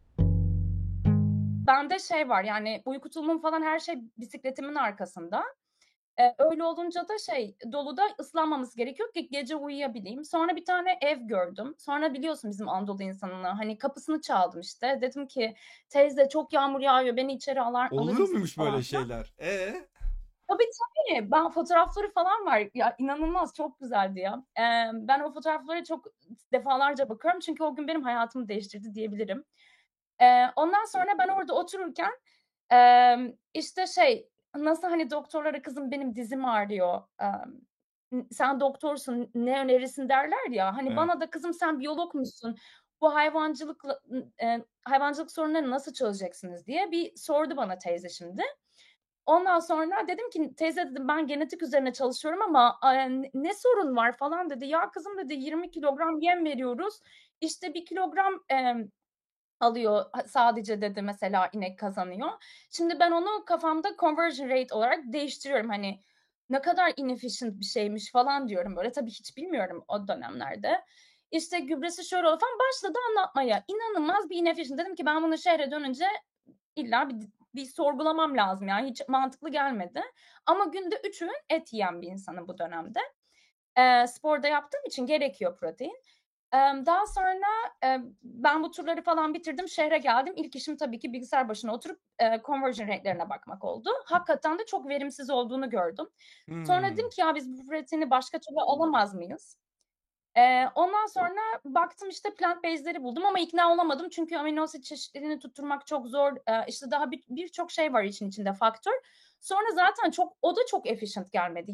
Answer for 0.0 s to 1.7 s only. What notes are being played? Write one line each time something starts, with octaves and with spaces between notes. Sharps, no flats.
F#1 F#2 E3
G#2 D#3 G#3